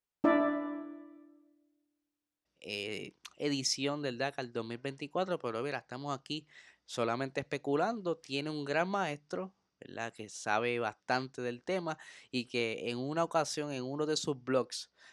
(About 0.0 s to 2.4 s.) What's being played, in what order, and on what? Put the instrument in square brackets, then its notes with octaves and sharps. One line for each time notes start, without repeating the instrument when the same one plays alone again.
[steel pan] D4 E4 D5 E5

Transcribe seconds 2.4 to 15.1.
eh, edición del Dakar 2024. Pero mira, estamos aquí solamente especulando. Tiene un gran maestro, que sabe bastante del tema y que en una ocasión en uno de sus blogs